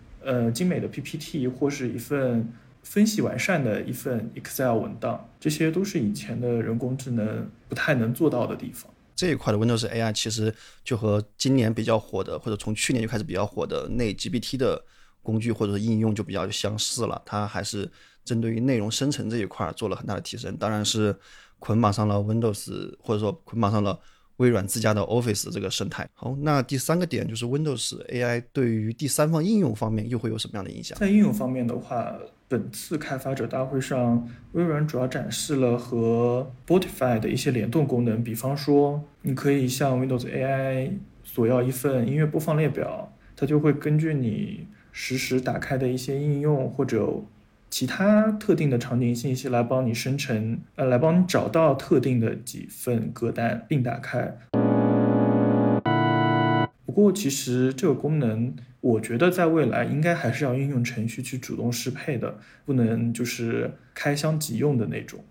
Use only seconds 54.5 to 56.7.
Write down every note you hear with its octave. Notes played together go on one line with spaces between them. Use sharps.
A#2 G#3 B3 C#4 D4
A#2 D3 E4 F#5 B5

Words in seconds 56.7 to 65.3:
不过，其实这个功能，我觉得在未来应该还是要应用程序去主动适配的，不能就是开箱即用的那种。